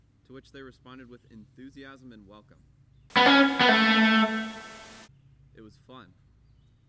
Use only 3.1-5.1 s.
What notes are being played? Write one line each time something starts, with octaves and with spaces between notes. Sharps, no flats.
B3
C#4
B3
A3